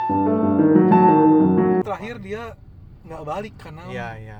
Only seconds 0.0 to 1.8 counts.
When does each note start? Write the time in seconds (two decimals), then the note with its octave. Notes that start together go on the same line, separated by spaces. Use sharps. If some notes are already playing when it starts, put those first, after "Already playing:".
Already playing: A5
0.09 G2
0.26 A3
0.43 G2
0.59 D#3
0.75 F#3
0.91 F#3 A5
1.08 D#3
1.24 D#3
1.40 F#2
1.58 F#3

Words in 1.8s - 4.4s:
terakhir dia nggak balik karena Iya iya,